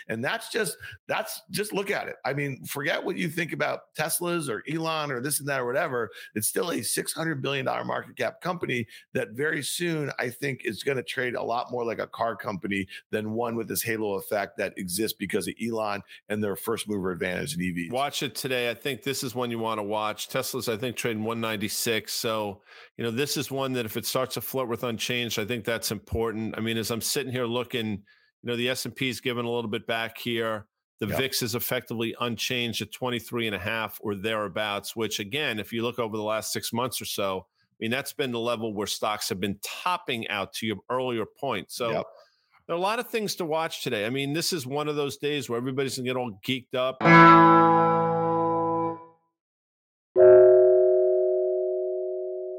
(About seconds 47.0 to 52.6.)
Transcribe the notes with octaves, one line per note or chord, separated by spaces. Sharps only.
A2 E3
F#4 C5 D#5 E5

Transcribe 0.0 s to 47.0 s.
And that's just, that's just look at it. I mean, forget what you think about Teslas or Elon or this and that or whatever. It's still a $600 billion market cap company that very soon I think is going to trade a lot more like a car company than one with this halo effect that exists because of Elon and their first mover advantage in EVs. Watch it today. I think this is one you want to watch. Tesla's, I think, trading 196. So, you know, this is one that if it starts starts to flirt with unchanged, I think that's important. I mean, as I'm sitting here looking, you know, the S&P is giving a little bit back here. The yep. VIX is effectively unchanged at 23 and a half or thereabouts, which again, if you look over the last six months or so, I mean, that's been the level where stocks have been topping out to your earlier point. So yep there are a lot of things to watch today. I mean, this is one of those days where everybody's gonna get all geeked up